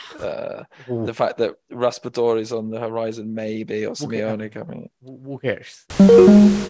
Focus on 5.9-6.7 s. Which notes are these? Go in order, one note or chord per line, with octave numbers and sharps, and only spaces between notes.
G3
A#4
F#4
G#3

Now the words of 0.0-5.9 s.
uh, the fact that Raspadori is on the horizon, maybe, or Okay. Simeone coming in. who cares?